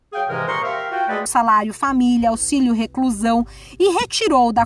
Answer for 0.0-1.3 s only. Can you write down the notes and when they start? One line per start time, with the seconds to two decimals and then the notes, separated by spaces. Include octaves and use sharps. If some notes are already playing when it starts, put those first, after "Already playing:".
0.13 F#3 G#4 F5 G5
0.28 G#2 C3 E3 G#3 A#4
0.47 A#2 C5 A#5 C6 C#6 D#6
0.63 G4 A#4 E5 F5
0.91 F4 F#4 G5
1.08 G#3 A3 G#4 A4 B4 D5